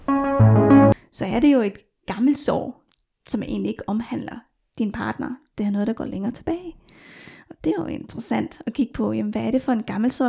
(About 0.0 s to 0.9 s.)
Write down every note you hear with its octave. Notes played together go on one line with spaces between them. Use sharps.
C#4
C#4
A2
G#3
C#4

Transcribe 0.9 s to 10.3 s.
Så er det jo et gammelt sår, som egentlig ikke omhandler din partner. Det er noget, der går længere tilbage. det er jo interessant at kigge på, jamen, hvad er det for en gammel sår,